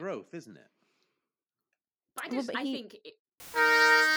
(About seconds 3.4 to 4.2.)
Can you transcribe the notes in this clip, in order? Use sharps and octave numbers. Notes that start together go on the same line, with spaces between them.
D#4 A#4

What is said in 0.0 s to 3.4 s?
growth, isn't it? But I Well, just, but I he- think i